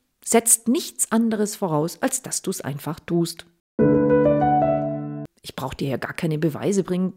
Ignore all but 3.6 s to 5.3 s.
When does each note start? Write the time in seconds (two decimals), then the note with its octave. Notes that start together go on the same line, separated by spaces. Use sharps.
3.79 D3 A3 B4
3.94 B4
4.10 B4
4.25 D5
4.41 F#5
4.62 E5